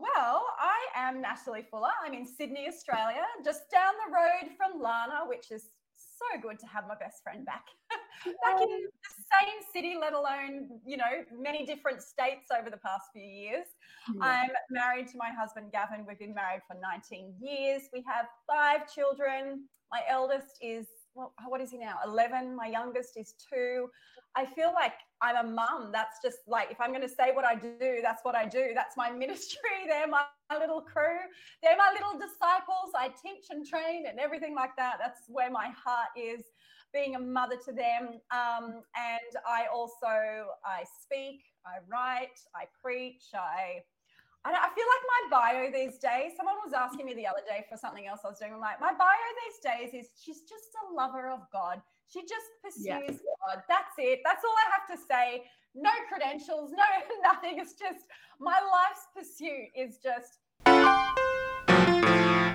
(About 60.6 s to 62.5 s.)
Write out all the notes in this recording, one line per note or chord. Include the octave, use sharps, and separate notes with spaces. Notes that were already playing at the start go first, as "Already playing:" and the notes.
C#4 F4 A4 F#5 B5
G5 C6 D6 F#6
C5
C#2 A#2 F3 F#3
F4
A2 F3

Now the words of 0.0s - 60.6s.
Well, I am Natalie Fuller. I'm in Sydney, Australia, just down the road from Lana, which is so good to have my best friend back back in the same city let alone you know many different states over the past few years yeah. i'm married to my husband gavin we've been married for 19 years we have five children my eldest is well, what is he now? 11. My youngest is two. I feel like I'm a mum. That's just like, if I'm going to say what I do, that's what I do. That's my ministry. They're my little crew. They're my little disciples. I teach and train and everything like that. That's where my heart is being a mother to them. Um, and I also, I speak, I write, I preach, I I feel like my bio these days, someone was asking me the other day for something else I was doing. I'm like, my bio these days is she's just a lover of God. She just pursues yeah. God. That's it. That's all I have to say. No credentials, no nothing. It's just my life's pursuit is just